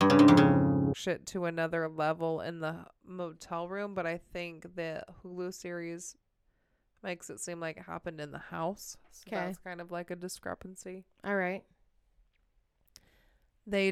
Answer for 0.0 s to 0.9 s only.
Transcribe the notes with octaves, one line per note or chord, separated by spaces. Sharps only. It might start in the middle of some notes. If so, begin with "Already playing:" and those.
G2
C#3
G#2
F2
C#3